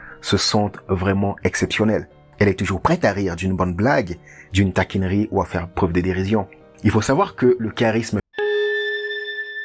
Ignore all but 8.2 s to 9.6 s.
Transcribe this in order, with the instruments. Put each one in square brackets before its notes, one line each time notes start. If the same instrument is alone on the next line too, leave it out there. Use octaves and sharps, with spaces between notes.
[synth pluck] G#4 [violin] A6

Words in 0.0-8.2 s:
se sentent vraiment exceptionnels. Elle est toujours prête à rire d'une bonne blague, d'une taquinerie ou à faire preuve de dérision. Il faut savoir que le charisme